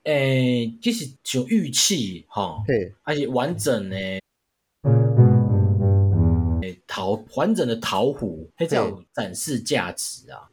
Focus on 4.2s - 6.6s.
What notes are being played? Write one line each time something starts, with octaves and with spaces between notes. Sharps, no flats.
A#2 C#3
G#2 B2
G2 A#2
G2
E2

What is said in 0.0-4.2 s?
诶，其实像玉器哈，对，而且完整的